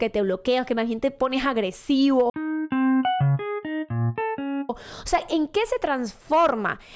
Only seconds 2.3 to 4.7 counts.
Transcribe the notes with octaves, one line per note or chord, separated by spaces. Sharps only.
D#4
C4
F#5
C#3
G#4
D#4
A#2
A4
C#4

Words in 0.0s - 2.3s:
que te bloqueas, que más bien te pones agresivo.